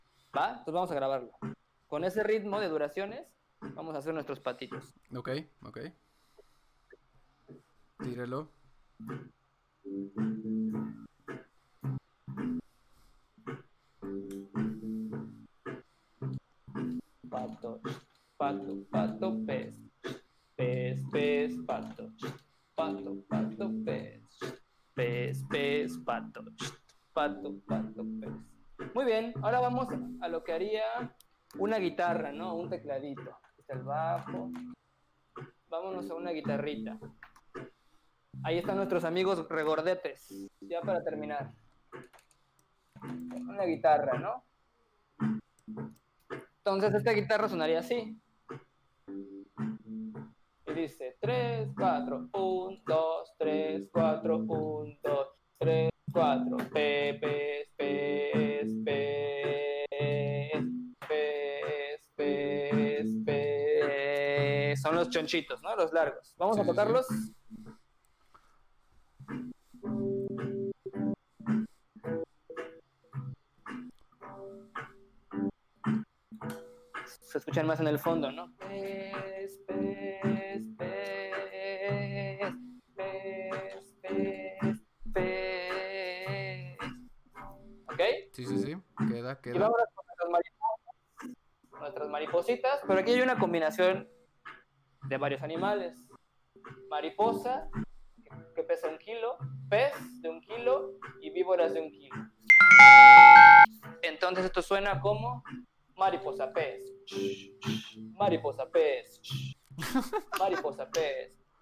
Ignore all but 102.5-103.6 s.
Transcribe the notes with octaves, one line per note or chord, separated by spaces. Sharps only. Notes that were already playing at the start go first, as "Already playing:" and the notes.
Already playing: C7
F6
C#7
G#5 C7
G#5
A5
G6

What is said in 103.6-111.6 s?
Entonces esto suena como mariposa pez, mariposa pez, mariposa pez.